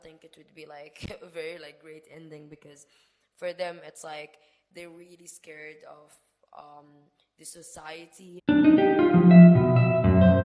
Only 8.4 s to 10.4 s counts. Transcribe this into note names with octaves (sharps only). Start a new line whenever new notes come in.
D4
D#4
G4
F4
F3
E5
B2
E5
F#2
C5